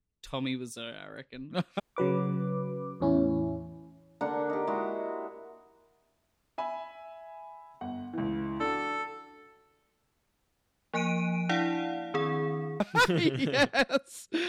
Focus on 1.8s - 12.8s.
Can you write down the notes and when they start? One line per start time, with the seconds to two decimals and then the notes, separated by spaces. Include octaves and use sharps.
1.96 C#3 F#3 B4 D6
3.00 E2 A2 C#4 E4
4.21 D3 A#3 D4 F#5
4.50 D#4 G4
4.67 G#3 E4 F#4
6.58 E5 G#5 B5
7.81 G1 F#5
8.13 C#2 E3
8.60 D4 F#4 A4
10.94 F3 A#3 G#5 F#6 D7 D#7
11.49 D4 E4 D5 F5 F#5
12.14 D#3 C4 G#4